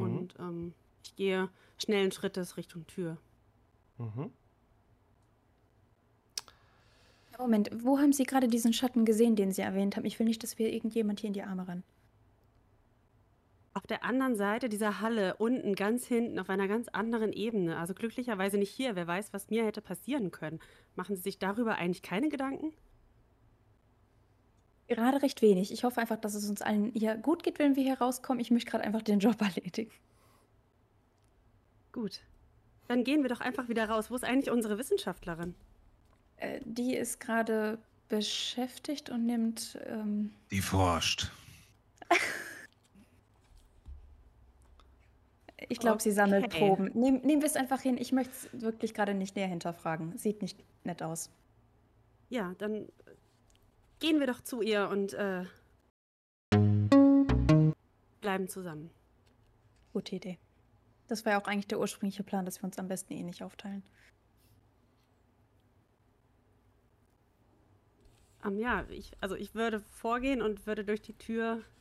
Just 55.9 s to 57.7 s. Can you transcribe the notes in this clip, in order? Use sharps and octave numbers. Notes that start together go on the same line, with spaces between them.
G#2
C#4
B1
D#3